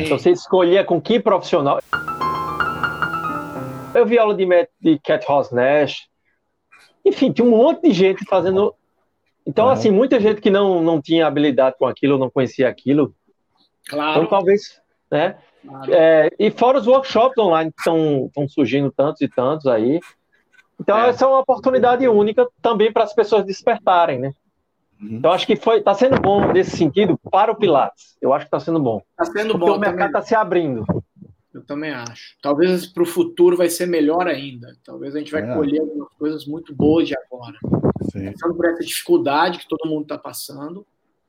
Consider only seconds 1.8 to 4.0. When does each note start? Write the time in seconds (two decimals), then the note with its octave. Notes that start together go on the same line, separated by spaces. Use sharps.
1.93 D#2 F6
2.08 E6
2.20 D#2 C6
2.35 C6
2.47 D#2 D6
2.60 F6
2.66 E6
2.75 D#2
2.83 F6
3.02 E3 F6
3.13 E6
3.24 D#6
3.29 D4
3.35 E6
3.56 C3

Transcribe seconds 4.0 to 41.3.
Eu vi aula de mat de Cat Ross Nash. Enfim, tinha um monte de gente fazendo. Então, assim, muita gente que não, não tinha habilidade com aquilo, não conhecia aquilo. Claro. Então, talvez, né? É, e fora os workshops online que estão surgindo tantos e tantos aí. Então, é. essa é uma oportunidade única também para as pessoas despertarem, né? Uhum. Então, acho que foi, está sendo bom nesse sentido para o Pilates. Eu acho que está sendo bom. Está sendo Porque bom. o mercado está se abrindo. Eu também acho. Talvez para o futuro vai ser melhor ainda. Talvez a gente vai é. colher algumas coisas muito boas de agora. Sim. Passando por essa dificuldade que todo mundo está passando.